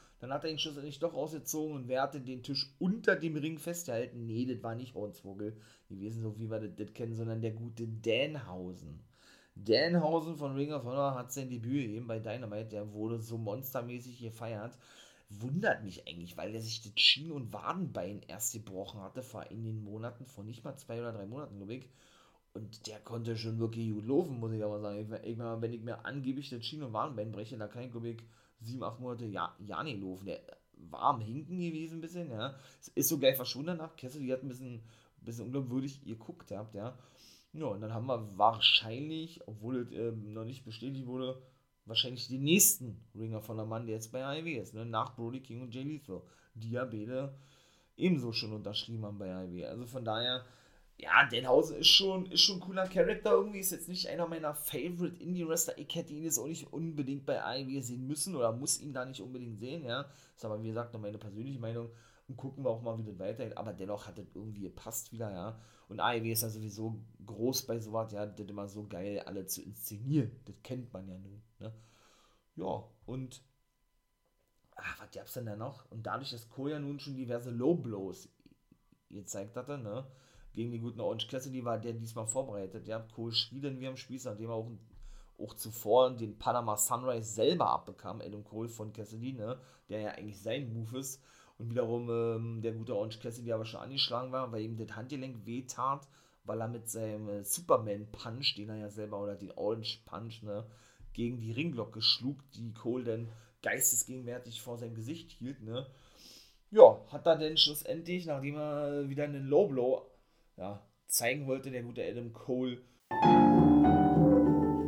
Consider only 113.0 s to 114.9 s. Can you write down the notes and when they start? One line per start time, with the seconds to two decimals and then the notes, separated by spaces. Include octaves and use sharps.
113.11 A5
113.22 G2 D3 F3 A#3 G#5
113.53 D#2 D3 G3
113.84 D#2 D3 G3 F#5
114.15 D#2 D3 G3 C5
114.31 B4
114.46 D#2 D3 G3 A4
114.62 A4